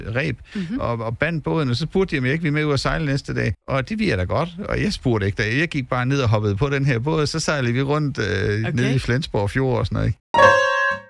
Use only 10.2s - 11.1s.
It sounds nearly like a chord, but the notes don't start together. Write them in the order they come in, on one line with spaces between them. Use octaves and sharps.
A#5 C#5 C5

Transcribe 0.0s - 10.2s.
reb, mm-hmm. og, og bandt båden, og så spurgte de, om jeg ikke ville med ud og sejle næste dag. Og det ville jeg da godt, og jeg spurgte ikke da. Jeg gik bare ned og hoppede på den her båd, og så sejlede vi rundt øh, okay. nede i Flensborg Fjord og sådan noget.